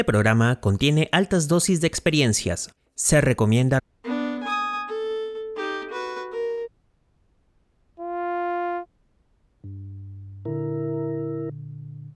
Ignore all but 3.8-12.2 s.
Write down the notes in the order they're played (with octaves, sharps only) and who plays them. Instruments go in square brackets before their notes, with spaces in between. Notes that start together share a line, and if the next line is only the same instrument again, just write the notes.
[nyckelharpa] B3 D4
G#5 D#6
A4
D#4 G4
F#4 B4
A#4
[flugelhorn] F4
[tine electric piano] G2
[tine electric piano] A#2 D3 [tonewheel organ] E4 A#4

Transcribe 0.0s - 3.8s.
programa contiene altas dosis de experiencias. Se recomienda